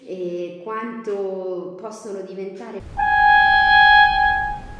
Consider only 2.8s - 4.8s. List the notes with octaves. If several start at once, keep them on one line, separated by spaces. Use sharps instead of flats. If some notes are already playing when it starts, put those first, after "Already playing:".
G5 G#5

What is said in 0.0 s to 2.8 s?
eh, quanto possono diventare